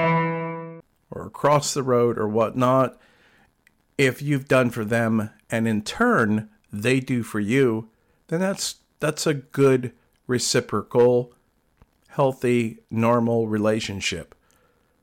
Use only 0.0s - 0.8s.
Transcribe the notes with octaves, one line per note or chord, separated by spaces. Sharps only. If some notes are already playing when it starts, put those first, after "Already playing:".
Already playing: E3